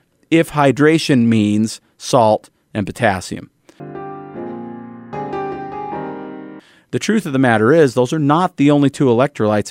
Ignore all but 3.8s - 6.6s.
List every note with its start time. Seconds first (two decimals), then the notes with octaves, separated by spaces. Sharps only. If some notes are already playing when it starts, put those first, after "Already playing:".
Already playing: D3 G3 C4 F4
3.95 G4
4.34 A#2 F3 G#3 C4
5.13 D3 G3 C4 G#4
5.33 G4
5.52 G4
5.72 G#4
5.92 D#3 G3 C4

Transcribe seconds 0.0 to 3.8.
if hydration means salt and potassium.